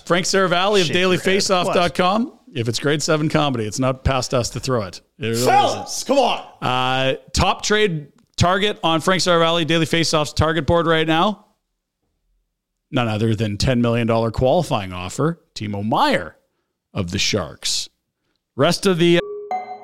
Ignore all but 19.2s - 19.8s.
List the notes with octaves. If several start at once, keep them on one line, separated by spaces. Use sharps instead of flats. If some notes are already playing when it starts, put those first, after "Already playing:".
Already playing: G#4
F#5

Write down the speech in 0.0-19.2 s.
Frank Seravalli of Shake your head. dailyfaceoff.com. If it's grade seven comedy, it's not past us to throw it. It really. Fellas, come on. Uh, top trade target on Frank Seravalli Daily Faceoff's target board right now. None other than $10 million qualifying offer, Timo Meier of the Sharks. Rest of the